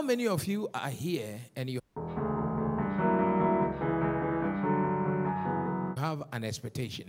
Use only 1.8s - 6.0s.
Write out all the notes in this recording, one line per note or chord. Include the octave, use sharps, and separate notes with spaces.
E1
D2 C#3
E1
D2 C#3
G2
F#3 A#3 E4
G2
F#3 A#3 E4
C#2
C#3 E3
C#2
C#3 E3
G2
D3 F#3
G2
D3 F#3
F#2
C#3 E3 B3
F#2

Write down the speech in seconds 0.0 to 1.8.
many of you are here and you